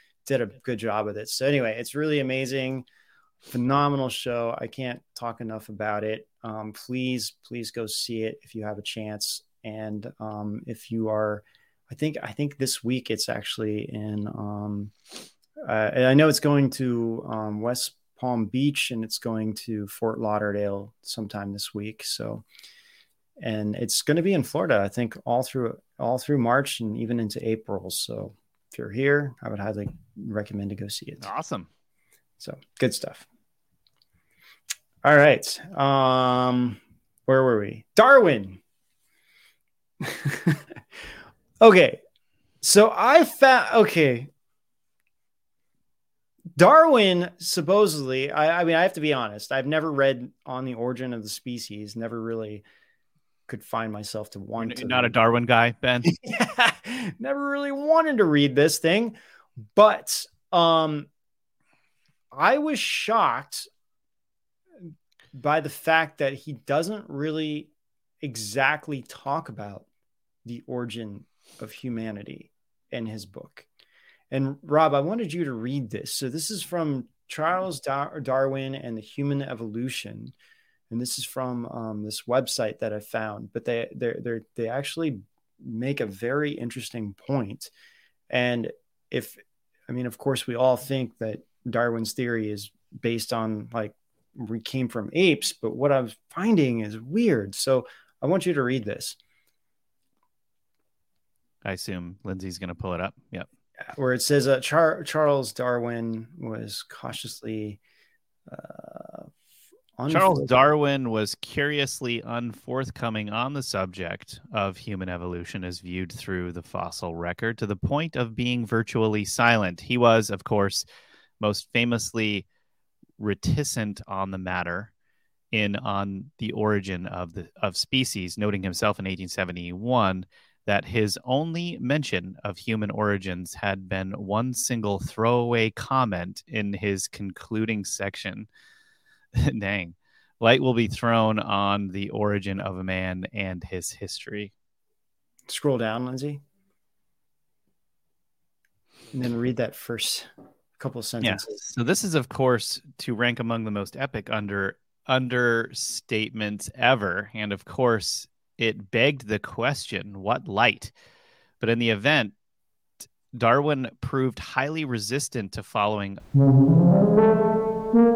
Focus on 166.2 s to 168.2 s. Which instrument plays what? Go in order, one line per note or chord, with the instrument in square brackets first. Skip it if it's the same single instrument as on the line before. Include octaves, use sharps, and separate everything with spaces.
[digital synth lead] C#3
C3
C#3
E3
F3
G3
G#3
A3
A#3